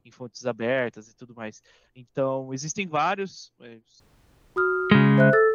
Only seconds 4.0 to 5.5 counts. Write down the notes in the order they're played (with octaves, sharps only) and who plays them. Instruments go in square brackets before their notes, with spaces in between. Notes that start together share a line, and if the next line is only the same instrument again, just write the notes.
[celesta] F#4 D#6 F6
[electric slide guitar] C#3 G#3
[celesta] C5 E5 F#6
A4 E6 A6